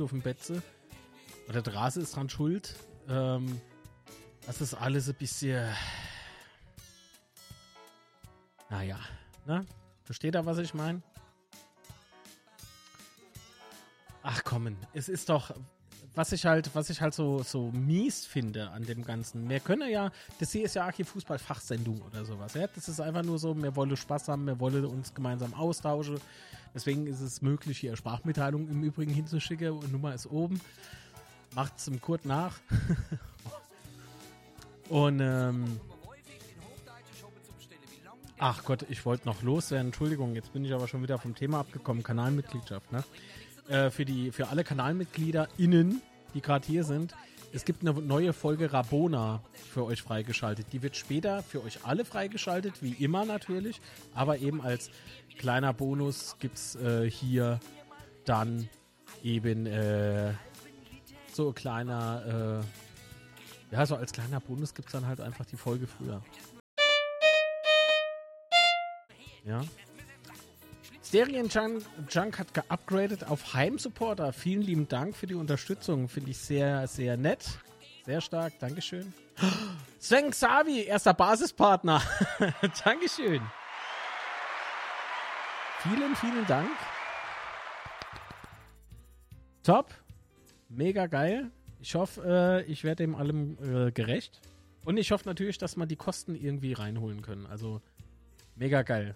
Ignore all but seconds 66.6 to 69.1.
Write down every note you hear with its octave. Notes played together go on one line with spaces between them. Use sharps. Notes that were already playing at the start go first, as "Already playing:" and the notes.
D5
D#5
D#5
F5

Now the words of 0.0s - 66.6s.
auf dem Betze. Oder der Rase ist dran schuld. Ähm, das ist alles ein bisschen. Naja, ne? Versteht ihr, was ich meine? Ach kommen, es ist doch, was ich halt, was ich halt so, so mies finde an dem Ganzen. Wir können ja, das hier ist ja Archivfußball-Fachsendung oder sowas. Ja? Das ist einfach nur so, wir wollen Spaß haben, wir wollen uns gemeinsam austauschen. Deswegen ist es möglich, hier Sprachmitteilungen im Übrigen hinzuschicken und Nummer ist oben. Macht es im Kurt nach. und ähm, Ach Gott, ich wollte noch loswerden. Entschuldigung, jetzt bin ich aber schon wieder vom Thema abgekommen. Kanalmitgliedschaft, ne? Äh, für, die, für alle KanalmitgliederInnen, die gerade hier sind, es gibt eine neue Folge Rabona für euch freigeschaltet. Die wird später für euch alle freigeschaltet, wie immer natürlich. Aber eben als kleiner Bonus gibt es äh, hier dann eben äh, so kleiner, äh, ja, so als kleiner Bonus gibt es dann halt einfach die Folge früher.